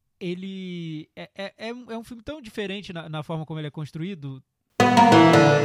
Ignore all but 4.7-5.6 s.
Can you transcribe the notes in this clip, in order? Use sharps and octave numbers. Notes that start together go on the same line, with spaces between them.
B3
A#3
E3
D3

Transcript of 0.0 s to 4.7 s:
ele é, é, é um é um filme tão diferente na, na forma como ele é construído.